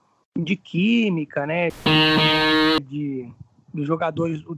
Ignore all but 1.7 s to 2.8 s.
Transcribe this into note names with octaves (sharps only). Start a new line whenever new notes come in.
D#3
D#3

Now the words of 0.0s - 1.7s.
de química, né?